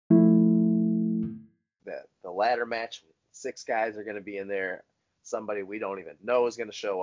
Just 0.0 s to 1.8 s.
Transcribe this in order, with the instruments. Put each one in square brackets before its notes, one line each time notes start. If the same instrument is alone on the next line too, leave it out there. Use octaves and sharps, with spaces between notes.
[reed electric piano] F3 A3 E4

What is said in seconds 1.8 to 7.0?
that the ladder match, six guys are going to be in there. Somebody we don't even know is going to show